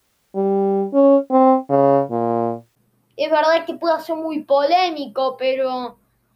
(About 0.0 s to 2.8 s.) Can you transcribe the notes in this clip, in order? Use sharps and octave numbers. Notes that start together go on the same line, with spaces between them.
G3
C#4
C4
C#3
A#2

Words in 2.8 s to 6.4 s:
es verdad que puede ser muy polémico, pero